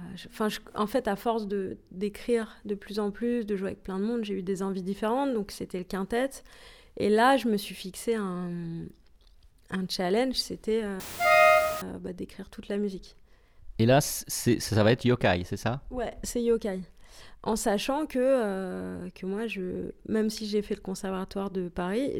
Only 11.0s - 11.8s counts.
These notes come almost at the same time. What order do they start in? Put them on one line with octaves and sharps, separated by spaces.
F5 D#5 D#6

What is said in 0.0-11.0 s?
Enfin, en fait, à force de d'écrire de plus en plus, de jouer avec plein de monde, j'ai eu des envies différentes. Donc c'était le quintet. Et là, je me suis fixé un un challenge, c'était